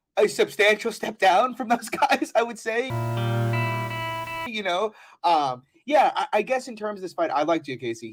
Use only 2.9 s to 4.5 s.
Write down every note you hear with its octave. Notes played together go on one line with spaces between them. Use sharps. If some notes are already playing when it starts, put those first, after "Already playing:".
Already playing: A#2 E4
G3
E4
E4
E4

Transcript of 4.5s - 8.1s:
You know, um, yeah, I, I guess in terms of this fight, I like Diakiese